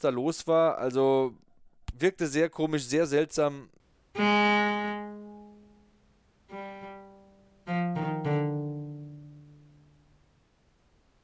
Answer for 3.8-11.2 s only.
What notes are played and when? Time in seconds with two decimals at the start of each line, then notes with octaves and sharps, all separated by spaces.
4.17 G#3
6.50 G3
7.67 F3
7.96 D#3
8.25 D3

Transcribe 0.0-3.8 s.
da los war. Also wirkte sehr komisch, sehr seltsam.